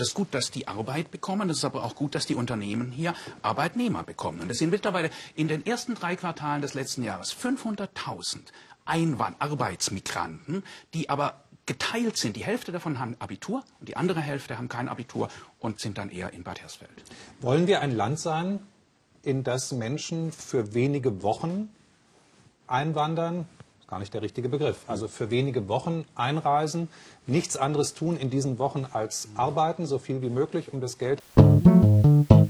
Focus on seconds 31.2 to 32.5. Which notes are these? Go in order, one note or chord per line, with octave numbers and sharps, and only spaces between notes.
D2 G#2 D3
F3 F#3 A3
G#2
D3
G#2 D#3